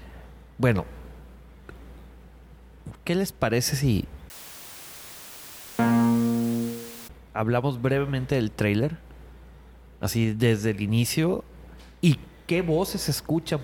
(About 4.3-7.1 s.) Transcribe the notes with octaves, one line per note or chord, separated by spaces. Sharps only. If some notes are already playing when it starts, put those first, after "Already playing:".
A#2